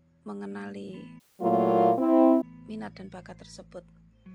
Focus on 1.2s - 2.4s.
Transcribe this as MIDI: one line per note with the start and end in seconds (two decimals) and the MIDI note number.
1.42 1.92 46
1.42 1.92 54
1.42 1.92 57
1.42 1.92 58
1.42 1.92 64
1.42 1.92 65
1.99 2.38 60
1.99 2.38 64